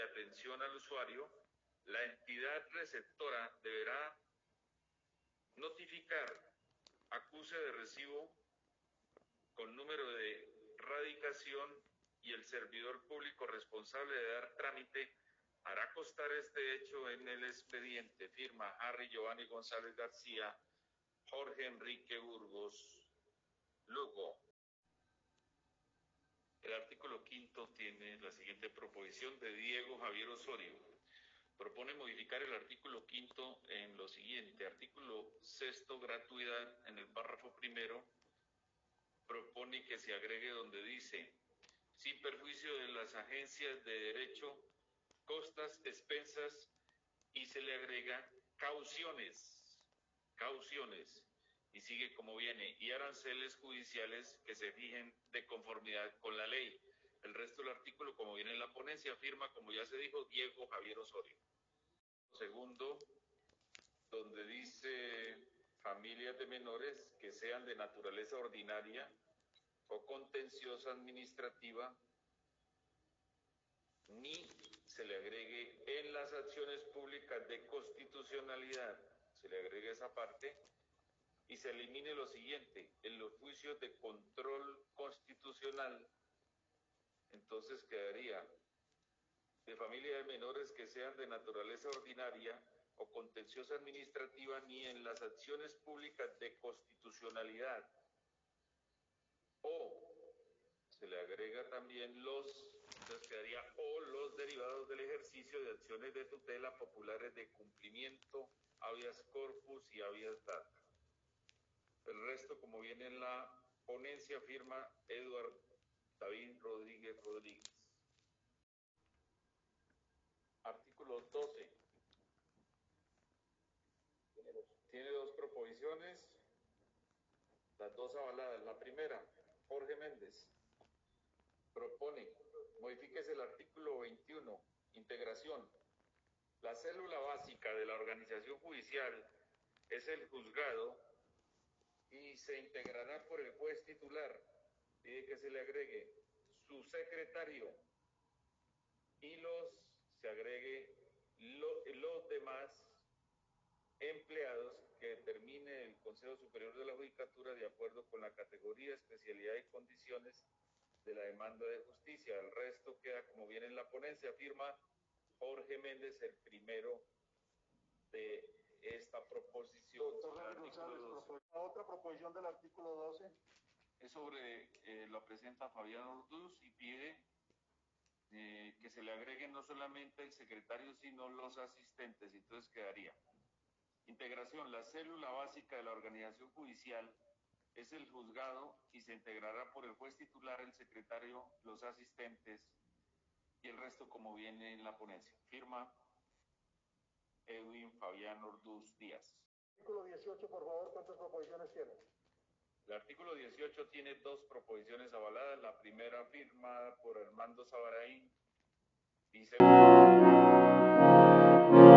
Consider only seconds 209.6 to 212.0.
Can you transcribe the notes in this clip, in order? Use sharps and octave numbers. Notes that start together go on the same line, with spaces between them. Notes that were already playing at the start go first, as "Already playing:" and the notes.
Already playing: B2 F#3 C#4
F#4
F4
B2 F#3 C#4 D#4
D#4
C#3 F3 A#3 C#4
C#3 F3 A#3 C#4 F4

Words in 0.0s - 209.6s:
atención al usuario, la entidad receptora deberá notificar acuse de recibo con número de radicación y el servidor público responsable de dar trámite hará constar este hecho en el expediente. Firma Harry Giovanni González García, Jorge Enrique Burgos, Lugo. El artículo quinto tiene la siguiente proposición de Diego Javier Osorio. Propone modificar el artículo quinto en lo siguiente. Artículo sexto, gratuidad, en el párrafo primero, propone que se agregue donde dice, sin perjuicio de las agencias de derecho, costas, expensas, y se le agrega cauciones, cauciones, y sigue como viene, y aranceles judiciales que se fijen de conformidad con la ley. El resto del artículo, como viene en la ponencia, firma, como ya se dijo, Diego Javier Osorio. Segundo, donde dice familias de menores que sean de naturaleza ordinaria o contenciosa administrativa, ni se le agregue en las acciones públicas de constitucionalidad, se le agregue esa parte, y se elimine lo siguiente, en los juicios de control constitucional, entonces quedaría de familia de menores que sean de naturaleza ordinaria o contenciosa administrativa, ni en las acciones públicas de constitucionalidad. O se le agrega también los, entonces quedaría o los derivados del ejercicio de acciones de tutela populares de cumplimiento, habeas corpus y habeas data. El resto, como viene en la ponencia, firma Eduardo David Rodríguez Rodríguez. Artículo 12. Tiene dos proposiciones, las dos avaladas. La primera, Jorge Méndez, propone, modifíquese el artículo 21, integración. La célula básica de la organización judicial es el juzgado y se integrará por el juez titular. Pide que se le agregue su secretario y los se agregue lo- los demás empleados que determine el Consejo Superior de la Judicatura de acuerdo con la categoría, especialidad y condiciones de la demanda de justicia. El resto queda como viene en la ponencia. Firma Jorge Méndez, el primero de esta proposición. Doctor Henry Artículo González, 12. propo- la otra proposición del artículo 12. Es sobre, eh, lo presenta Fabián Orduz y pide eh, que se le agreguen no solamente el secretario, sino los asistentes. Entonces quedaría. Integración. La célula básica de la organización judicial es el juzgado y se integrará por el juez titular, el secretario, los asistentes y el resto como viene en la ponencia. Firma Edwin Fabián Orduz Díaz. Artículo 18, por favor, ¿cuántas proposiciones tiene? El artículo 18 tiene dos proposiciones avaladas. La primera firmada por Armando Sabaraín dice